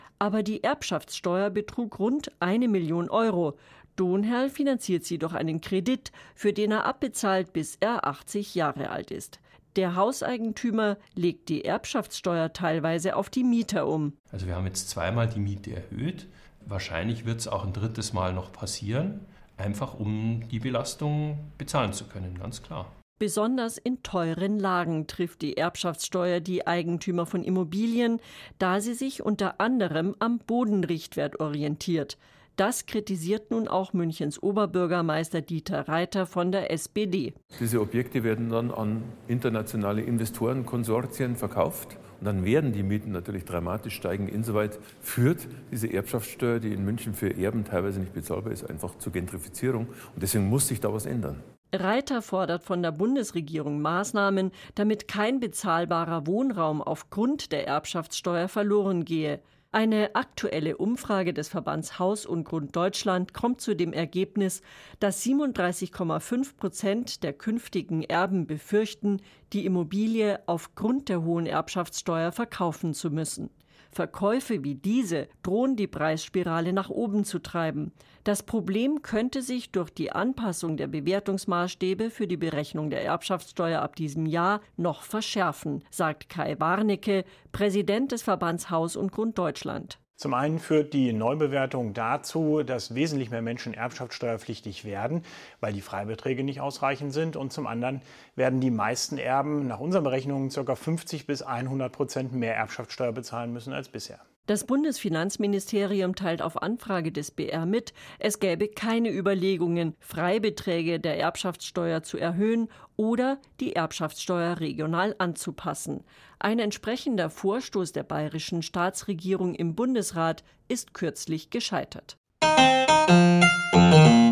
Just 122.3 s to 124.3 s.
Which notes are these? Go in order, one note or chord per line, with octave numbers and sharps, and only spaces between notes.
D#4
C4
D#4
F3
F5
F2
D#3
A#2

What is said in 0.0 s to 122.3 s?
Aber die Erbschaftssteuer betrug rund eine Million Euro. Donherl finanziert sie durch einen Kredit, für den er abbezahlt, bis er 80 Jahre alt ist. Der Hauseigentümer legt die Erbschaftssteuer teilweise auf die Mieter um. Also wir haben jetzt zweimal die Miete erhöht. Wahrscheinlich wird es auch ein drittes Mal noch passieren, einfach um die Belastung bezahlen zu können, ganz klar. Besonders in teuren Lagen trifft die Erbschaftssteuer die Eigentümer von Immobilien, da sie sich unter anderem am Bodenrichtwert orientiert. Das kritisiert nun auch Münchens Oberbürgermeister Dieter Reiter von der SPD. Diese Objekte werden dann an internationale Investorenkonsortien verkauft. Und dann werden die Mieten natürlich dramatisch steigen. Insoweit führt diese Erbschaftssteuer, die in München für Erben teilweise nicht bezahlbar ist, einfach zur Gentrifizierung. Und deswegen muss sich da was ändern. Reiter fordert von der Bundesregierung Maßnahmen, damit kein bezahlbarer Wohnraum aufgrund der Erbschaftssteuer verloren gehe. Eine aktuelle Umfrage des Verbands Haus und Grund Deutschland kommt zu dem Ergebnis, dass 37,5 Prozent der künftigen Erben befürchten, die Immobilie aufgrund der hohen Erbschaftssteuer verkaufen zu müssen. Verkäufe wie diese drohen die Preisspirale nach oben zu treiben. Das Problem könnte sich durch die Anpassung der Bewertungsmaßstäbe für die Berechnung der Erbschaftssteuer ab diesem Jahr noch verschärfen, sagt Kai Warnecke, Präsident des Verbands Haus und Grund Deutschland. Zum einen führt die Neubewertung dazu, dass wesentlich mehr Menschen erbschaftssteuerpflichtig werden, weil die Freibeträge nicht ausreichend sind. Und zum anderen werden die meisten Erben nach unseren Berechnungen ca. 50 bis 100 Prozent mehr Erbschaftssteuer bezahlen müssen als bisher. Das Bundesfinanzministerium teilt auf Anfrage des BR mit, es gäbe keine Überlegungen, Freibeträge der Erbschaftssteuer zu erhöhen oder die Erbschaftssteuer regional anzupassen. Ein entsprechender Vorstoß der bayerischen Staatsregierung im Bundesrat ist kürzlich gescheitert.